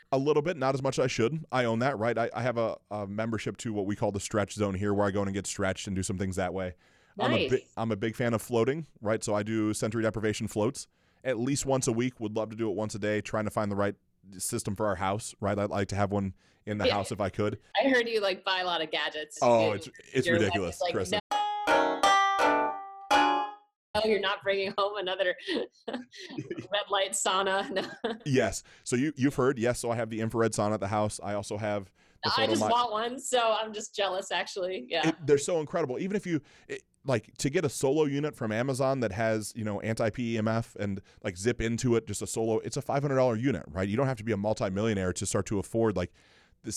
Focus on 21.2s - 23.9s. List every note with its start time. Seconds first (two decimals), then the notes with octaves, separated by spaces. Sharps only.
21.31 G#4
21.67 D#3 F#3 A3 C#4
22.03 G4
22.39 B2 F#3 A3 D4
23.11 F#3 A#3 D4 F4 G#4